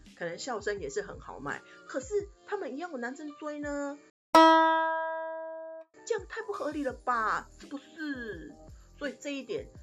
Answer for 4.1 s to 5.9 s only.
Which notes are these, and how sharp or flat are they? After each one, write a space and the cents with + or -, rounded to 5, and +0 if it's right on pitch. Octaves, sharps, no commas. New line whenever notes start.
E4 -35